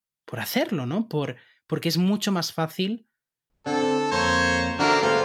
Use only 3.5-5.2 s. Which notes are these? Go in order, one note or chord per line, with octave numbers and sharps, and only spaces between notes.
D3 C4 D4 A4
F2 A#3 C5 C#5 A#5
D3 A#3 D4 F#4 A#4 C5 E5
G3 A3 B3 F4 G#4 C5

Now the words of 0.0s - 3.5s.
por hacerlo, ¿no? Por, porque es mucho más fácil